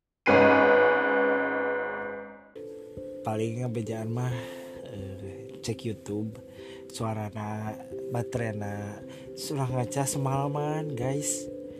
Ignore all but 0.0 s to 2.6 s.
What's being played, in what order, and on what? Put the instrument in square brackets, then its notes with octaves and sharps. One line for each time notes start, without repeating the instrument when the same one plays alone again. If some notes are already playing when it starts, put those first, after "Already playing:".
[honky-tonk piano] G#1 G#2 C#4 B4 C7 D#7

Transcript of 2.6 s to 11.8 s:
paling ngebejaan mah cek YouTube suarana baterainya surah ngaca semalaman guys.